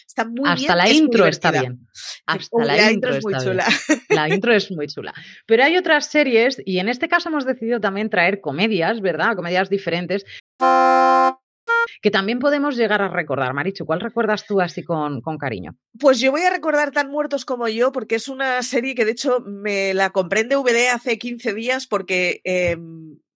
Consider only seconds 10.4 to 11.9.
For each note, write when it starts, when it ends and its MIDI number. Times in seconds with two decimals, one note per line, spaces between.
10.61 11.28 60
10.61 11.28 65
11.68 11.84 70